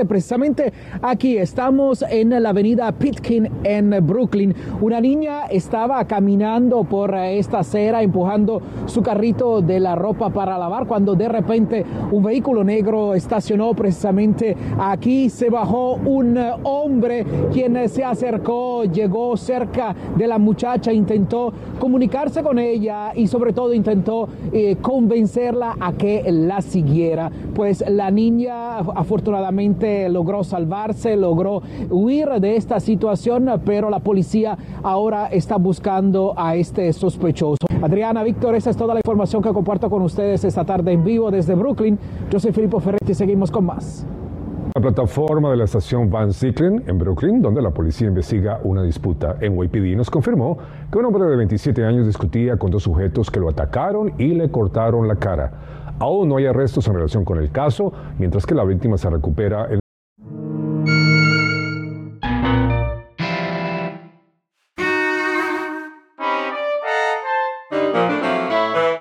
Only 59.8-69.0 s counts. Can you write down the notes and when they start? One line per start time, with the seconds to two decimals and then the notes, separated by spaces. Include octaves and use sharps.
60.22 A2 D#3
60.87 F6 C#7
62.23 B1 A#2 B3 G#5
62.42 A#2 C4 B4
62.70 D5
63.20 E3 F3 G3 E4 F4
64.78 D#4 F#4
66.19 C4 C#4 D#4 G4 B5
66.50 D5
66.83 A4 D#5 F5 F#5 A5 A#5
67.23 C5 A5
67.71 G2 D3 G3 D4 D#4
67.93 A#2 F3
68.09 A2 D4
68.21 F3 F#3 A3 A#3 C4 E4
68.49 A2 E4 C#5
68.74 E3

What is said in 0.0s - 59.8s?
Precisamente aquí estamos en la avenida Pitkin en Brooklyn. Una niña estaba caminando por esta acera empujando su carrito de la ropa para lavar cuando de repente un vehículo negro estacionó precisamente aquí. Se bajó un hombre quien se acercó, llegó cerca de la muchacha, intentó comunicarse con ella y sobre todo intentó eh, convencerla a que la siguiera. Pues la niña afortunadamente logró salvarse, logró huir de esta situación, pero la policía ahora está buscando a este sospechoso. Adriana, Víctor, esa es toda la información que comparto con ustedes esta tarde en vivo desde Brooklyn. Yo soy Filippo Ferretti y seguimos con más. La plataforma de la estación Van Ziclen en Brooklyn, donde la policía investiga una disputa en YPD, nos confirmó que un hombre de 27 años discutía con dos sujetos que lo atacaron y le cortaron la cara. Aún no hay arrestos en relación con el caso, mientras que la víctima se recupera en